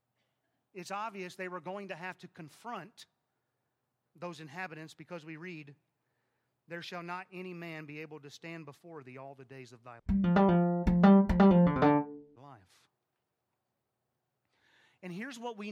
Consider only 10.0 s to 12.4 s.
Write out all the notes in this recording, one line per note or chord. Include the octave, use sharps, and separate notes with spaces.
G3
F3
G3
F3
F3
G3
F3
G3
F3
D3
C3
D3